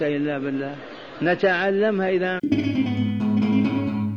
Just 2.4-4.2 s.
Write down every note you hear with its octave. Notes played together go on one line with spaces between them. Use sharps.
D4
G#2 C#4
D4
C#4
G#2 C4
B3
G#2
G#2
B3
G#2 A#3
C4
G#2 C#4
C#4
G#2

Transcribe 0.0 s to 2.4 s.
إلا بالله. نتعلمها إذا